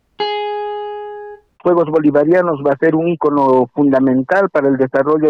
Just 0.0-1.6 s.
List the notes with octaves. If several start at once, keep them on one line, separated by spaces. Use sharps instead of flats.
G#4